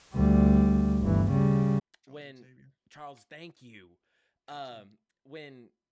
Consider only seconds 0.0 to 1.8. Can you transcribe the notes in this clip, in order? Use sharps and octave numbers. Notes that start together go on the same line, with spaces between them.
D2 G3
G1 E3
C#3 G3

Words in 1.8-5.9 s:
when- Xavier. Charles, thank you. Um, when